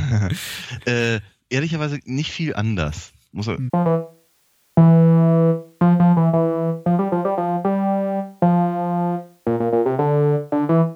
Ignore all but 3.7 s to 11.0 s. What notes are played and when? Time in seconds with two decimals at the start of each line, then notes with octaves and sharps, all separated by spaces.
3.73 F3
3.86 E3
4.77 E3
5.81 F3
6.00 F3
6.17 E3
6.33 E3
6.86 F3
6.99 G3
7.12 F3
7.25 G3
7.38 F3
7.65 G3
8.42 F3
9.47 A#2
9.60 A#2
9.73 A#2
9.86 C3
9.99 D3
10.52 D3
10.69 E3